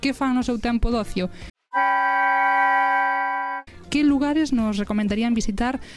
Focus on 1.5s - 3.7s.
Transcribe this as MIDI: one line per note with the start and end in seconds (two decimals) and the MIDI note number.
1.72 3.56 61
1.72 3.56 79
1.72 3.56 83
1.72 3.56 91